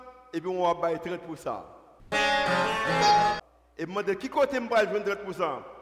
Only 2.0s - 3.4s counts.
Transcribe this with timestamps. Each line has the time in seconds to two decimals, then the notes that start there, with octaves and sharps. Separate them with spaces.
2.12 G#3 C#4 D4
2.46 C3 F3 G3
2.64 A3
2.85 C3 E3 C4
3.01 A#2 G#4 A#4
3.14 A#2 G#3